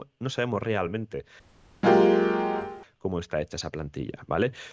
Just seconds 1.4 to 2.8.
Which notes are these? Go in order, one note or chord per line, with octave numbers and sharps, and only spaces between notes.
F#3 G#3 A#3 F4 G4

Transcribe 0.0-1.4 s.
no, sabemos realmente